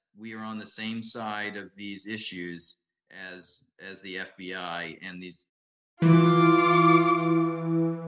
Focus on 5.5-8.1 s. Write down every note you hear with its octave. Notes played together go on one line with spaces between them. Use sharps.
E3 F4 D6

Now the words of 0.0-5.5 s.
we are on the same side of these issues as as the FBI and these